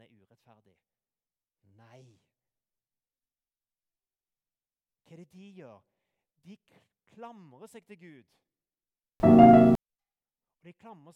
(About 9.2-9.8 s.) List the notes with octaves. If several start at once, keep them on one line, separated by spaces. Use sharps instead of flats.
C3 D#3 F#3 A#3 E5
F5
E5